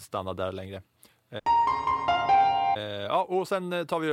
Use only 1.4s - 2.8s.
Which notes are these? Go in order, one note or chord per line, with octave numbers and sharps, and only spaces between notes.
A#5
C6
C6
F5
G5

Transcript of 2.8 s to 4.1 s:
ja, och sen eh, tar vi